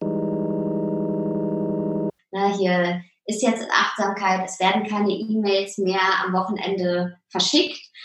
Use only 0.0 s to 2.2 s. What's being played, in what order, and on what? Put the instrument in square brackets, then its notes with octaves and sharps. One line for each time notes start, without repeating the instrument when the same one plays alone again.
[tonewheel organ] E3 G3 G#3 D#4